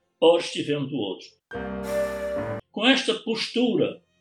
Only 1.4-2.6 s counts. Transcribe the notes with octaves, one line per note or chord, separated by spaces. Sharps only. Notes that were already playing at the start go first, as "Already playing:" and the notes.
C2 A#3 G6
D5
G1 A2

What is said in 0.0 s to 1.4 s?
ora estivemos do outro.